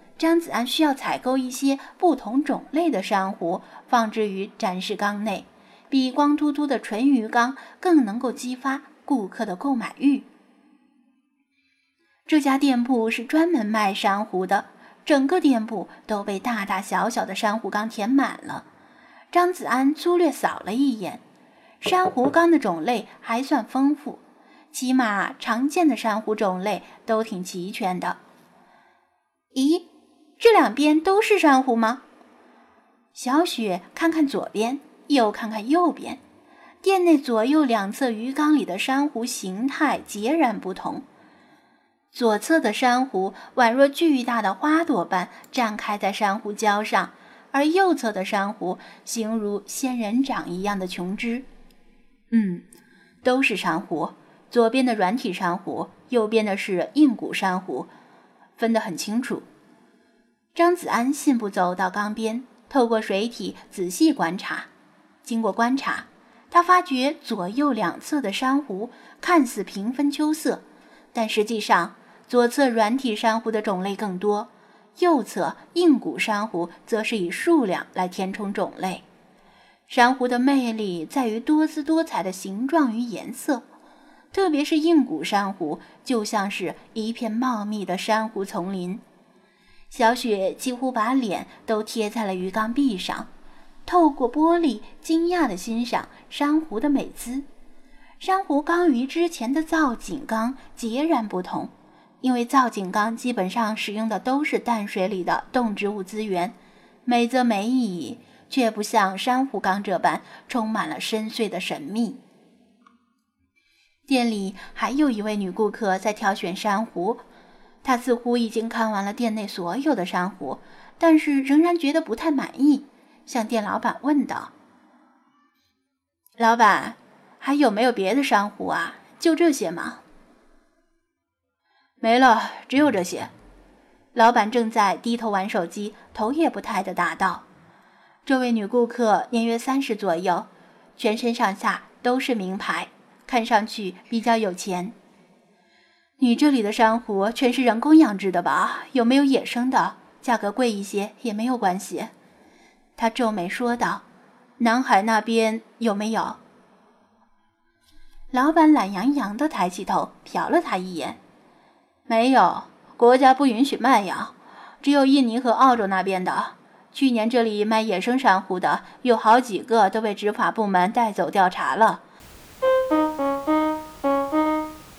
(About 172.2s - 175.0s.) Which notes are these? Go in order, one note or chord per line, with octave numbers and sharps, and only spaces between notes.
C5
D#4
C#4
D#4
C#4
D#4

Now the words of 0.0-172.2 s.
张子安需要采购一些不同种类的珊瑚，放置于展示缸内，比光秃秃的纯鱼缸更能够激发顾客的购买欲。这家店铺是专门卖珊瑚的，整个店铺都被大大小小的珊瑚缸填满了。张子安粗略扫了一眼。珊瑚缸的种类还算丰富，起码常见的珊瑚种类都挺齐全的。咦，这两边都是珊瑚吗？小雪看看左边，又看看右边，店内左右两侧鱼缸里的珊瑚形态截然不同。左侧的珊瑚宛若巨大的花朵般绽开在珊瑚礁上，而右侧的珊瑚形如仙人掌一样的琼枝。嗯，都是珊瑚，左边的软体珊瑚，右边的是硬骨珊瑚，分得很清楚。张子安信步走到缸边，透过水体仔细观察。经过观察，他发觉左右两侧的珊瑚看似平分秋色，但实际上左侧软体珊瑚的种类更多，右侧硬骨珊瑚则是以数量来填充种类。珊瑚的魅力在于多姿多彩的形状与颜色，特别是硬骨珊瑚，就像是一片茂密的珊瑚丛林。小雪几乎把脸都贴在了鱼缸壁上，透过玻璃，惊讶地欣赏珊瑚的美姿。珊瑚缸与之前的造景缸截然不同，因为造景缸基本上使用的都是淡水里的动植物资源，美则美矣。却不像珊瑚缸这般充满了深邃的神秘。店里还有一位女顾客在挑选珊瑚，她似乎已经看完了店内所有的珊瑚，但是仍然觉得不太满意，向店老板问道：“老板，还有没有别的珊瑚啊？就这些吗？”“没了，只有这些。”老板正在低头玩手机，头也不抬地答道。这位女顾客年约三十左右，全身上下都是名牌，看上去比较有钱。你这里的珊瑚全是人工养殖的吧？有没有野生的？价格贵一些也没有关系。他皱眉说道：“南海那边有没有？”老板懒洋洋地抬起头瞟了他一眼：“没有，国家不允许卖养，只有印尼和澳洲那边的。”去年这里卖野生珊瑚的有好几个都被执法部门带走调查了，